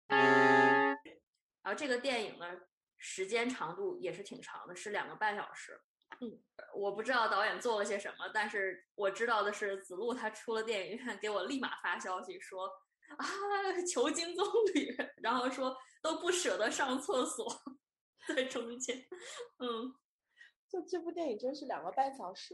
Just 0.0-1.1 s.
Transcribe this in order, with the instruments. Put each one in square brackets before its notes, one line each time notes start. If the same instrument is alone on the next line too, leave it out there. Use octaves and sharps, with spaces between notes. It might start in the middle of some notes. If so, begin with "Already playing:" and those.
[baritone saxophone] C3 [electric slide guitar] C#4 [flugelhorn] G#4 [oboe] A5